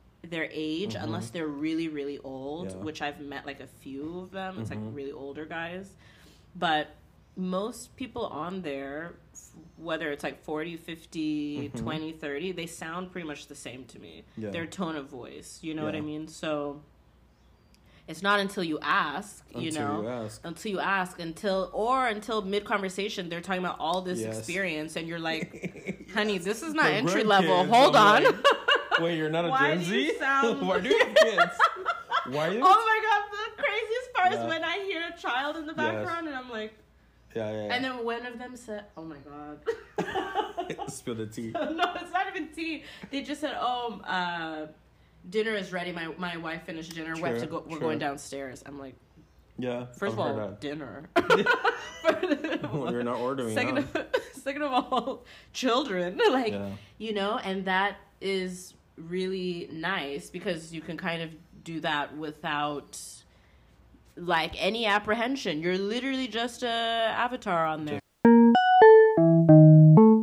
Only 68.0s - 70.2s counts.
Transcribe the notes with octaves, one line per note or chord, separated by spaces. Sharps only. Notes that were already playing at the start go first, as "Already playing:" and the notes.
A#3
F#5
A4
E3
D#3
A3